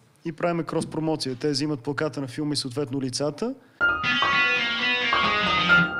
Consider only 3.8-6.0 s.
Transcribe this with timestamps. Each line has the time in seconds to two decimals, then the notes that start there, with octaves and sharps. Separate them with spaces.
3.81 F6
3.89 D#6
4.04 B3
4.12 C#4
4.22 C#6
4.34 B3
4.56 A#3
4.79 B3
5.01 A#3
5.13 C#6
5.24 G#3 D#6
5.41 F#3
5.46 D#6
5.58 F3
5.69 F6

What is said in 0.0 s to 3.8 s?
и правиме крос-промоция. Те взимат плаката на филма и съответно лицата